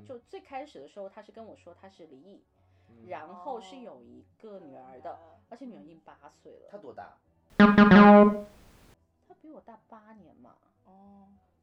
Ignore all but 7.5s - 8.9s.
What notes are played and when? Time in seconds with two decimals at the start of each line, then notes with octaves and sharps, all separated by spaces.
7.60 G#3
7.78 G#3
7.91 F#3
7.96 G#3